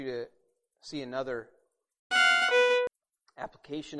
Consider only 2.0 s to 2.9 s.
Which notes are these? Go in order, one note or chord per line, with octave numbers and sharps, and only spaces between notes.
F5 F#5
B4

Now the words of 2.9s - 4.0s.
application